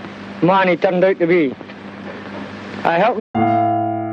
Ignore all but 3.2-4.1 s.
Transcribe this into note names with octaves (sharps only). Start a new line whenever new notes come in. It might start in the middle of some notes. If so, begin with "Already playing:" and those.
A2 F5